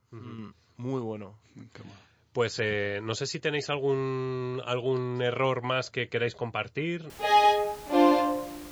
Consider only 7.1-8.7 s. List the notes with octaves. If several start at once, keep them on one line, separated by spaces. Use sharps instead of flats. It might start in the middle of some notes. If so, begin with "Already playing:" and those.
G#4 D#5 G#5
D4 F4 C5